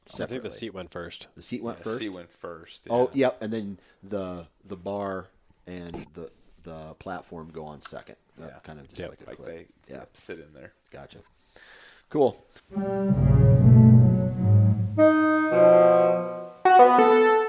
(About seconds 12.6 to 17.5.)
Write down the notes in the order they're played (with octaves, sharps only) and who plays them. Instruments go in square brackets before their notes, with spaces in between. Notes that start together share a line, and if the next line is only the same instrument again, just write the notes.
[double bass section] G3
A#1 F#2 C#3
F#1 G2 B2 A3
F#3
G#2 F#3
[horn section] D#4
B2 F3
[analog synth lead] F#4
B3
A4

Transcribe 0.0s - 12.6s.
I think the seat went first. The seat went Yeah, first. C went first. Oh, yeah. yep, and then the the bar and the the platform go on second. Yeah. Kind of just Yep. like a Like they yeah, sit in there. gotcha. Cool.